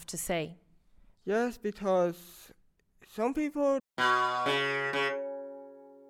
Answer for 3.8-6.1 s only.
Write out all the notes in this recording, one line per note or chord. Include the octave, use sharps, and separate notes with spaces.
B2
C#3
C#3